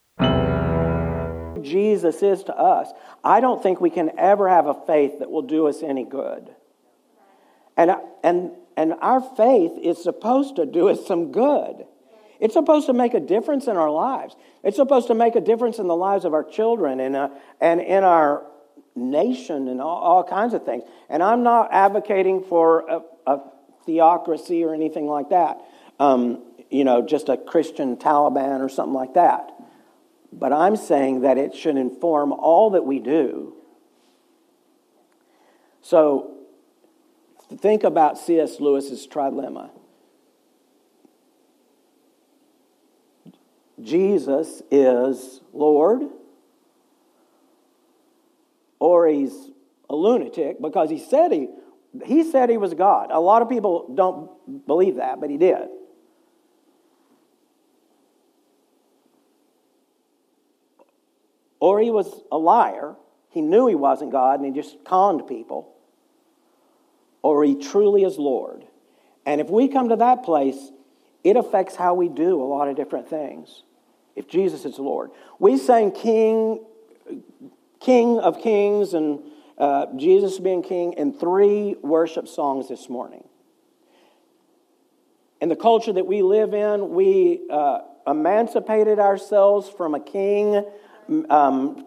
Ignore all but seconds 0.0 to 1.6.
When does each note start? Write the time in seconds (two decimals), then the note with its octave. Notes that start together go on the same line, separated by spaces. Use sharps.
0.19 B1 E2 C3 E3 F#7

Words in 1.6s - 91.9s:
Jesus is to us, I don't think we can ever have a faith that will do us any good. And, and, and our faith is supposed to do us some good. It's supposed to make a difference in our lives. It's supposed to make a difference in the lives of our children and, uh, and in our nation and all, all, kinds of things. And I'm not advocating for a, a theocracy or anything like that, um, you know, just a Christian Taliban or something like that. But I'm saying that it should inform all that we do. So think about C.S. Lewis's trilemma. Jesus is Lord, or he's a lunatic because he said he, he said he was God. A lot of people don't believe that, but he did. Or he was a liar. He knew he wasn't God and he just conned people. Or he truly is Lord. And if we come to that place, it affects how we do a lot of different things if Jesus is Lord. We sang King, King of Kings and uh, Jesus being King in three worship songs this morning. in the culture that we live in, we uh, emancipated ourselves from a king um,